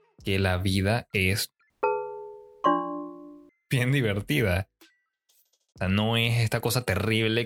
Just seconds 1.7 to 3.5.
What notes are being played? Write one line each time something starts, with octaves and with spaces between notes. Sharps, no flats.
G#4 B4 A5
D4 F4 D5 C6 C#6